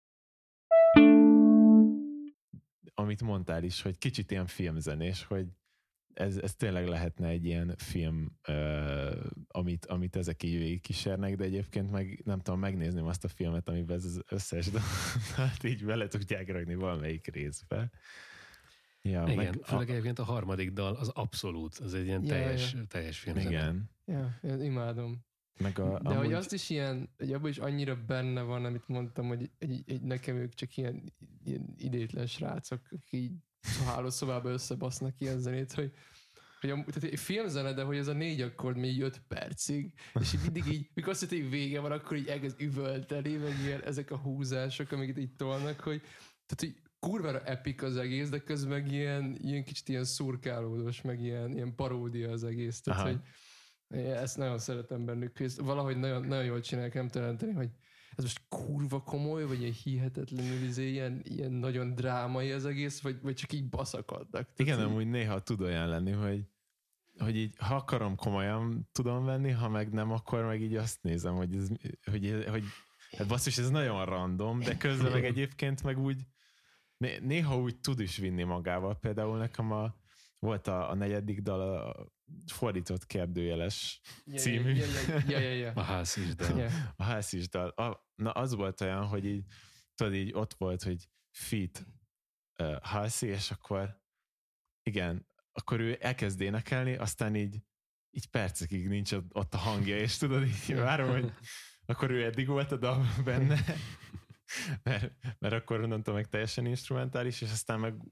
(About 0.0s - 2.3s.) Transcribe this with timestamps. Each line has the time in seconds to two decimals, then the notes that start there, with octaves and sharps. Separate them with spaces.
0.71 E5
0.96 A3 D4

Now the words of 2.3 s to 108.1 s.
amit mondtál is, hogy kicsit ilyen filmzenés, hogy ez, ez tényleg lehetne egy ilyen film, uh, amit, amit ezek így végig kísérnek, de egyébként meg nem tudom, megnézném azt a filmet, amiben ez az összes hát így bele tudják rakni valamelyik részbe. Ja, Igen, meg főleg egyébként a harmadik dal az abszolút, az egy ilyen Ja, teljes, ja. teljes a, filmzene. igen. Ja, én imádom. Meg a, De hogy azt is ilyen, hogy abban is annyira benne van, amit mondtam, hogy egy, egy, nekem ők csak ilyen, ilyen idétlen srácok, akik így hálószobába összebasznak ilyen zenét, hogy hogy a, tehát filmzene, de hogy ez a négy akkord még öt percig, és így mindig így, mikor azt hogy vége van, akkor így elkezd üvölteni, meg ilyen ezek a húzások, amiket így tolnak, hogy tehát, hogy kurvára epik az egész, de közben meg ilyen, ilyen kicsit ilyen szurkálódós, meg ilyen, ilyen paródia az egész. Tehát, Aha. hogy én ezt nagyon szeretem bennük, ezt valahogy nagyon, nagyon jól csinálják, nem teremteni, hogy ez most kurva komoly, vagy ilyen hihetetlenül izé, ilyen, ilyen nagyon drámai az egész, vagy, vagy csak így baszakodnak. Tehát Igen, így- amúgy néha tud olyan lenni, hogy hogy így, ha akarom, komolyan tudom venni, ha meg nem, akkor meg így azt nézem, hogy, ez, hogy, hogy hát basszus, ez nagyon random, de közben meg egyébként meg úgy né- néha úgy tud is vinni magával. Például nekem a, volt a, a negyedik dal, a fordított kérdőjeles Ja, című. Ja, ja, ja, ja, ja. A ház is, de ja. a házis dal. A, na az volt olyan, hogy így, tudod, így ott volt, hogy fit uh, Halsey, és akkor igen, akkor ő elkezd énekelni, aztán így így percekig nincs ott, ott a hangja, és tudod, így várom, hogy akkor ő eddig volt a dal benne, mert, mert akkor onnantól meg teljesen instrumentális, és aztán meg,